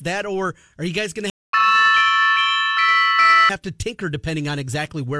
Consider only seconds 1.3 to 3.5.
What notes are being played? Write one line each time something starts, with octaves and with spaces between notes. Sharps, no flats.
C#6 E6 A6 E7
A6 D7 G7
A6 D7 G7
E6 B6 D7
E6 B6 D7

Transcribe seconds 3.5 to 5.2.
have to tinker depending on exactly where